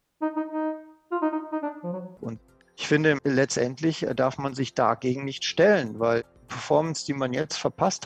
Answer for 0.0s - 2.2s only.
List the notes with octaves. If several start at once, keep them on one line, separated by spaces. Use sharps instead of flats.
D#4
D#4
D#4
F4
D#4
D#4
D#4
D4
F3
F#3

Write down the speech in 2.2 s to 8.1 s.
Und ich finde, letztendlich darf man sich dagegen nicht stellen, weil Performance, die man jetzt verpasst